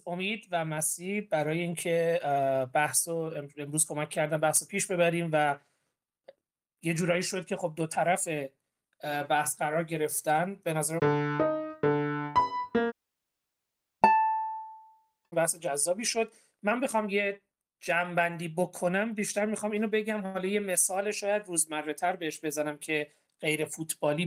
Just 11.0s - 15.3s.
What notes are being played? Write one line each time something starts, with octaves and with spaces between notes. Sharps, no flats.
D3
D#4
D3
B5
A#3
A5